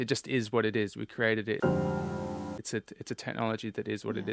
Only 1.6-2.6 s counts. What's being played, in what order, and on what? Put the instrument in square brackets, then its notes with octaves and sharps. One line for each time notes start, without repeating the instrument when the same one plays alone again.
[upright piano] G#1 F2 D3 G3 C5 F6